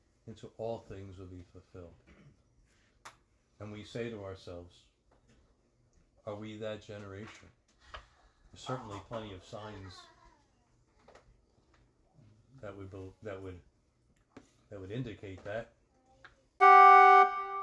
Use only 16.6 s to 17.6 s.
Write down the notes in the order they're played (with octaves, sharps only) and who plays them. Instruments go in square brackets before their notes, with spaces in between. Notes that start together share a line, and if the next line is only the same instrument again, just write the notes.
[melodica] G4 F#5